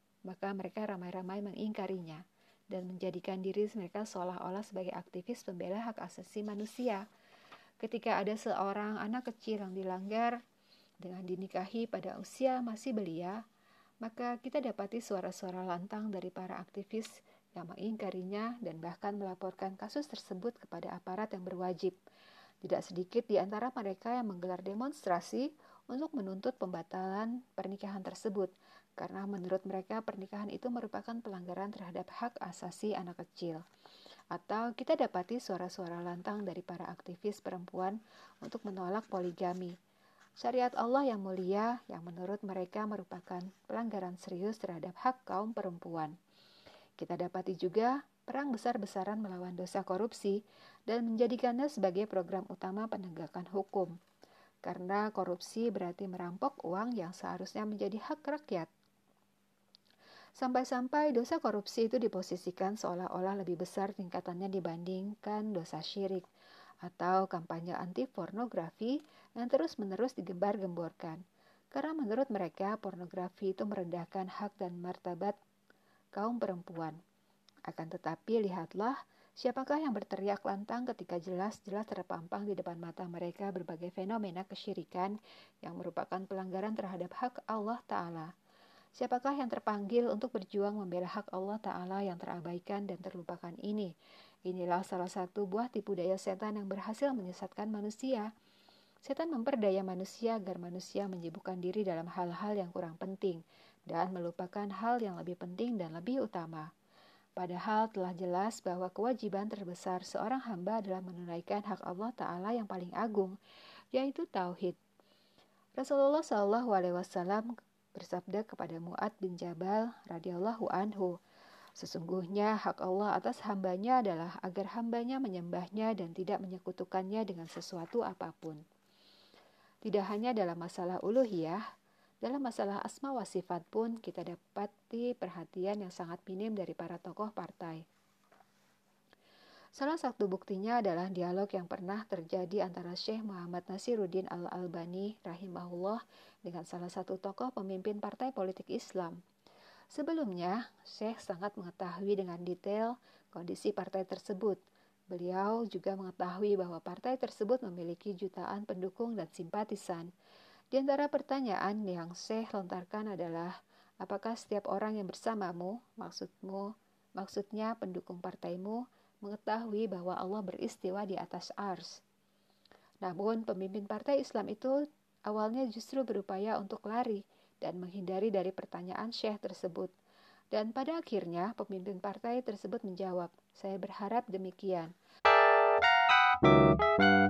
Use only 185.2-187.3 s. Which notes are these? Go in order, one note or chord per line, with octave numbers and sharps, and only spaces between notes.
G#4 A#4 D5 E5 G5 A5
F5 F#5 A#5
F#5 G5 B5 D#6 E6
C#2 D#3 F#3 E5 D6
G#4 E5
G2 F5 F#5 F#6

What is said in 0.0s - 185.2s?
maka mereka ramai-ramai mengingkarinya dan menjadikan diri mereka seolah-olah sebagai aktivis pembela hak asasi manusia. Ketika ada seorang anak kecil yang dilanggar, dengan dinikahi pada usia masih belia, maka kita dapati suara-suara lantang dari para aktivis yang mengingkarinya dan bahkan melaporkan kasus tersebut kepada aparat yang berwajib. Tidak sedikit di antara mereka yang menggelar demonstrasi untuk menuntut pembatalan pernikahan tersebut, karena menurut mereka pernikahan itu merupakan pelanggaran terhadap hak asasi anak kecil. Atau kita dapati suara-suara lantang dari para aktivis perempuan untuk menolak poligami Syariat Allah yang mulia yang menurut mereka merupakan pelanggaran serius terhadap hak kaum perempuan. Kita dapati juga perang besar-besaran melawan dosa korupsi dan menjadikannya sebagai program utama penegakan hukum. Karena korupsi berarti merampok uang yang seharusnya menjadi hak rakyat. Sampai-sampai dosa korupsi itu diposisikan seolah-olah lebih besar tingkatannya dibandingkan dosa syirik atau kampanye anti pornografi yang terus-menerus digembar-gemborkan. Karena menurut mereka pornografi itu merendahkan hak dan martabat kaum perempuan. Akan tetapi lihatlah, siapakah yang berteriak lantang ketika jelas-jelas terpampang di depan mata mereka berbagai fenomena kesyirikan yang merupakan pelanggaran terhadap hak Allah Ta'ala. Siapakah yang terpanggil untuk berjuang membela hak Allah Ta'ala yang terabaikan dan terlupakan ini? Inilah salah satu buah tipu daya setan yang berhasil menyesatkan manusia. Setan memperdaya manusia agar manusia menyibukkan diri dalam hal-hal yang kurang penting dan melupakan hal yang lebih penting dan lebih utama. Padahal telah jelas bahwa kewajiban terbesar seorang hamba adalah menunaikan hak Allah Ta'ala yang paling agung, yaitu Tauhid. Rasulullah Wasallam bersabda kepada Mu'ad bin Jabal radhiyallahu anhu, Sesungguhnya hak Allah atas hambanya adalah agar hambanya menyembahnya dan tidak menyekutukannya dengan sesuatu apa pun. Tidak hanya dalam masalah uluhiyah, dalam masalah asma wa sifat pun kita dapati perhatian yang sangat minim dari para tokoh partai. Salah satu buktinya adalah dialog yang pernah terjadi antara Syekh Muhammad Nasiruddin Al-Albani rahimahullah dengan salah satu tokoh pemimpin partai politik Islam. Sebelumnya, Syekh sangat mengetahui dengan detail kondisi partai tersebut. Beliau juga mengetahui bahwa partai tersebut memiliki jutaan pendukung dan simpatisan. Di antara pertanyaan yang Syekh lontarkan adalah, apakah setiap orang yang bersamamu, maksudmu, maksudnya pendukung partaimu, mengetahui bahwa Allah beristiwa di atas ars? Namun, pemimpin partai Islam itu awalnya justru berupaya untuk lari dan menghindari dari pertanyaan Syekh tersebut. Dan pada akhirnya, pemimpin partai tersebut menjawab, "Saya berharap demikian."